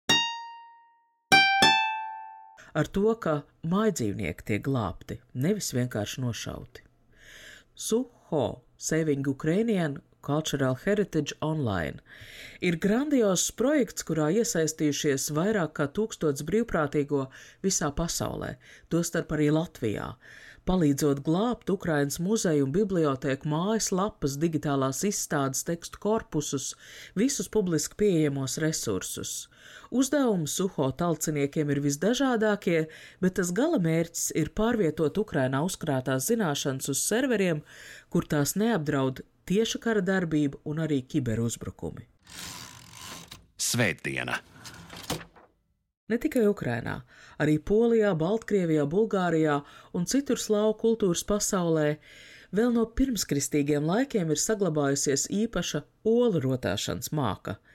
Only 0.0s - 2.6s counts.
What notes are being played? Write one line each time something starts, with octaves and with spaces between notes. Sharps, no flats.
A#5
G5
A5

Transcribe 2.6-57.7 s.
ar to, ka mājdzīvnieki tiek glābti, nevis vienkārši nošauti. Suho, Saving Ukrainian Cultural Heritage Online. Ir grandiozs projekts, kurā iesaistījušies vairāk kā tūkstots brīvprātīgo visā pasaulē, tostarp arī Latvijā, palīdzot glābt Ukrainas muzeju un bibliotēku mājas lapas, digitālās izstādes tekstu korpusus, visus publiski pieejamos resursus. Uzdevumi suho talciniekiem ir visdažādākie, bet tas gala mērķis ir pārvietot Ukrainā uzkrātās zināšanas uz serveriem, kur tās neapdraud tieša kara darbība un arī kiberuzbrukumi. Svētdiena! Ne tikai Ukrainā, arī Polijā, Baltkrievijā, Bulgārijā un citur slāvu kultūras pasaulē vēl no pirmskristīgiem laikiem ir saglabājusies īpaša olu rotāšanas māka-